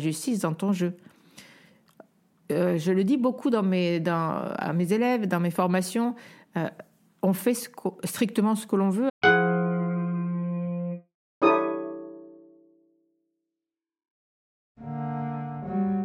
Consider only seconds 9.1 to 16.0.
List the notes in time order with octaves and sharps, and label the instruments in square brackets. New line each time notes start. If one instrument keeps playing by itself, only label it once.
[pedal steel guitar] F3 [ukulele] E4 G#4 [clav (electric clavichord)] F#5
[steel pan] D4 E4 G4 A4 C#5 D#6
[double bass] D3 A#3
F#3 G3